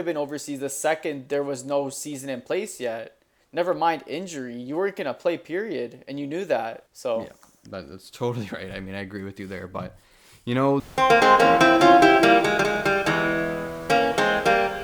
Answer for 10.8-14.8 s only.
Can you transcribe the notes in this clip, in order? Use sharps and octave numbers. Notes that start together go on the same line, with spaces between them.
C4
A#3
G#3 C4
F2 E3 A#3 C#4
C4 E4
C#4 F4
E4 G4
G3 A#3
G#3
G3
G#3
G3
E2 E3 G#3
A#3 C#4
G#3 C4
G3 A#3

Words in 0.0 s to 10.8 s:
been overseas the second there was no season in place yet. Never mind injury. You weren't gonna play period, and you knew that. So Yeah, that's totally right. I mean, I agree with you there. But, you know,